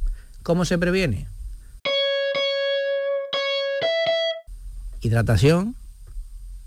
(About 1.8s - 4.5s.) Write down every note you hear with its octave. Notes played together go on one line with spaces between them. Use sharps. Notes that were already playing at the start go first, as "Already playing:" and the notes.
C#5
C#5
C#5
E5
E5